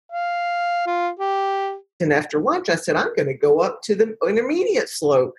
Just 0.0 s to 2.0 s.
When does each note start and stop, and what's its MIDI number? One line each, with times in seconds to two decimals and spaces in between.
0.12 0.83 77
0.87 1.09 65
1.19 1.74 67